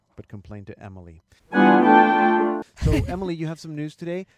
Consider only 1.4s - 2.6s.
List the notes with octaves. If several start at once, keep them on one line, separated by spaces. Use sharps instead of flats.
E3 G3 B3 D4 F4 F#5 G#5
A3 D4 F4 G5 A5
A3 D4 F4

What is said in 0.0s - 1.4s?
but complain to Emily.